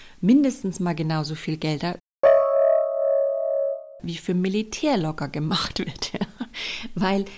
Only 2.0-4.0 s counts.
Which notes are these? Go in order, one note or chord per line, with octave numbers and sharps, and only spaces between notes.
C#5 D#5 E5